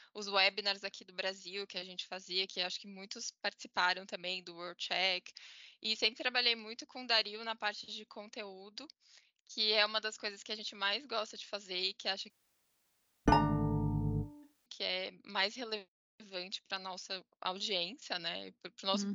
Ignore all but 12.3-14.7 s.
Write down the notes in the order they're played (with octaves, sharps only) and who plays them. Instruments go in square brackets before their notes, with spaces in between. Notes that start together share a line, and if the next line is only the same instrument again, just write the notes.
[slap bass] G#1 D3 A3 [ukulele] D4 A#5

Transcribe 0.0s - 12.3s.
os webinars aqui do Brasil que a gente fazia, que acho que muitos participaram também do World Check. E sempre trabalhei muito com o Dario na parte de conteúdo, que é uma das coisas que a gente mais gosta de fazer e que acho